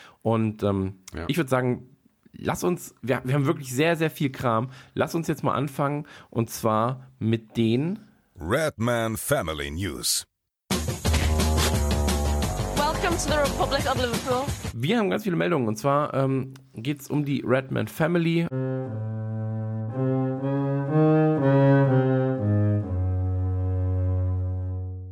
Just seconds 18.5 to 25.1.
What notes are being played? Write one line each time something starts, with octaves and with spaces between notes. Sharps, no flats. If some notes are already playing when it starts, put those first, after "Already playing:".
Already playing: C3
A2
C3
C#3
D#3
C#3
C3
G#2
F#2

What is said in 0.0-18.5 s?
Und ähm, Ja. ich würde sagen, lass uns, wir, wir haben wirklich sehr, sehr viel Kram. Lass uns jetzt mal anfangen und zwar mit den Redman Family News. Welcome to the Republic of Liverpool. Wir haben ganz viele Meldungen und zwar ähm, geht es um die Redman Family.